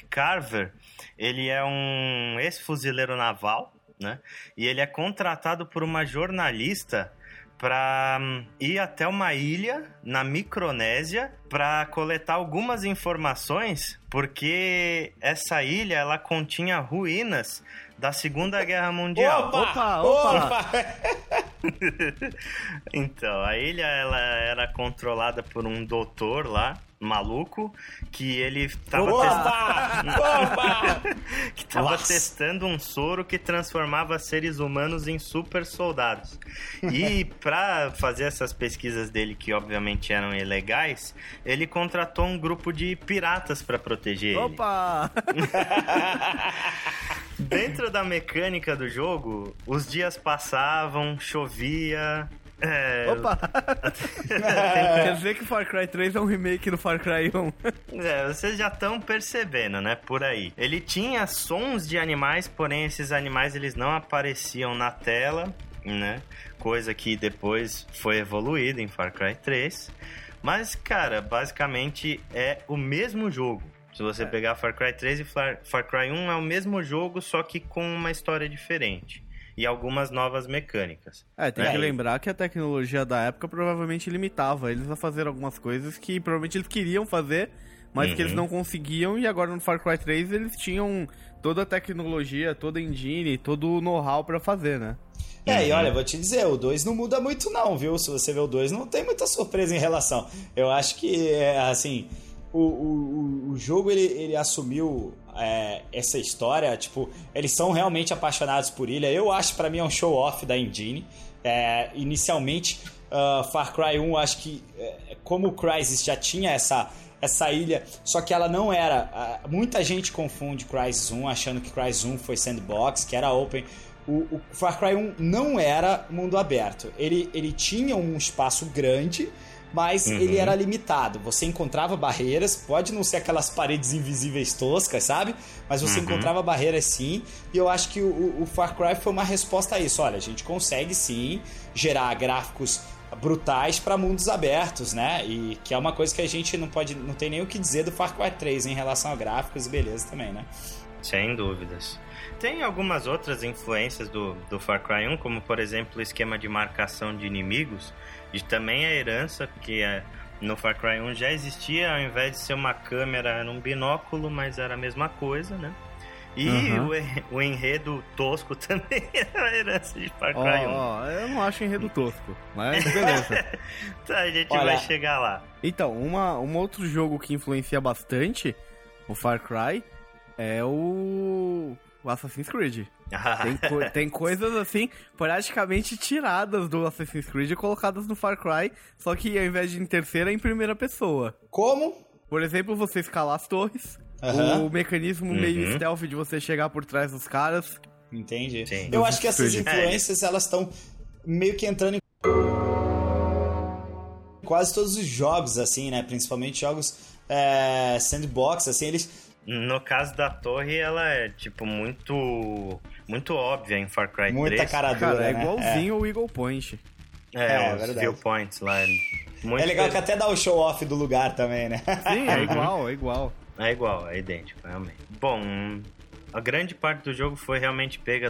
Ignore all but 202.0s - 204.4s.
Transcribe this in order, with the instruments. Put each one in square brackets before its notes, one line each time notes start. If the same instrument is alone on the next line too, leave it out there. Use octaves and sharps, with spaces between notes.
[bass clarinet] E2 [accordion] G#2 F#3 [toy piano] F#4 A4 D6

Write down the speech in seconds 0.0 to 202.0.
Carver. Ele é um ex-fuzileiro naval, né? E ele é contratado por uma jornalista para hum, ir até uma ilha na Micronésia para coletar algumas informações, porque essa ilha ela continha ruínas da Segunda Guerra Mundial. Opa, opa, opa. opa. então, a ilha ela era controlada por um doutor lá maluco que ele tava testando que tava Nossa. testando um soro que transformava seres humanos em super soldados. E para fazer essas pesquisas dele que obviamente eram ilegais, ele contratou um grupo de piratas para proteger Opa! ele. Dentro da mecânica do jogo, os dias passavam, chovia, é... Opa! Quer dizer que Far Cry 3 é um remake do Far Cry 1. é, vocês já estão percebendo, né? Por aí. Ele tinha sons de animais, porém esses animais eles não apareciam na tela, né? Coisa que depois foi evoluída em Far Cry 3. Mas, cara, basicamente é o mesmo jogo. Se você é. pegar Far Cry 3 e Far, Far Cry 1 é o mesmo jogo, só que com uma história diferente e algumas novas mecânicas. É, tem né? que lembrar que a tecnologia da época provavelmente limitava eles a fazer algumas coisas que provavelmente eles queriam fazer, mas uhum. que eles uhum. não conseguiam, e agora no Far Cry 3 eles tinham toda a tecnologia, toda a engine, todo o know-how para fazer, né? É, e olha, vou te dizer, o 2 não muda muito não, viu? Se você ver o 2, não tem muita surpresa em relação. Eu acho que, é, assim, o, o, o jogo ele, ele assumiu é, essa história, tipo, eles são realmente apaixonados por ilha. Eu acho para mim é um show off da engine. É, inicialmente, uh, Far Cry 1, acho que é, como o Crysis já tinha essa essa ilha, só que ela não era. Uh, muita gente confunde Crysis 1 achando que Crysis 1 foi sandbox, que era open. O, o Far Cry 1 não era mundo aberto. Ele, ele tinha um espaço grande mas uhum. ele era limitado. Você encontrava barreiras, pode não ser aquelas paredes invisíveis toscas, sabe? Mas você uhum. encontrava barreiras sim, e eu acho que o, o Far Cry foi uma resposta a isso. Olha, a gente consegue sim gerar gráficos brutais para mundos abertos, né? E que é uma coisa que a gente não pode, não tem nem o que dizer do Far Cry 3 em relação a gráficos e beleza também, né? Sem dúvidas. Tem algumas outras influências do, do Far Cry 1, como por exemplo o esquema de marcação de inimigos, e também a herança, que é, no Far Cry 1 já existia, ao invés de ser uma câmera, era um binóculo, mas era a mesma coisa, né? E Uhum. o, o enredo tosco também é uma herança de Far Cry 1. ó, eu não acho enredo tosco, mas beleza. Tá, a gente Olha- vai chegar lá. Então, uma, um outro jogo que influencia bastante o Far Cry é o, o Assassin's Creed. Tem, co- tem coisas assim, praticamente tiradas do Assassin's Creed e colocadas no Far Cry, só que ao invés de em terceira, é em primeira pessoa. Como? Por exemplo, você escalar as torres, Aham. o mecanismo meio stealth de você chegar por trás dos caras. Entendi. Sim. Eu acho que essas influências, elas estão meio que entrando em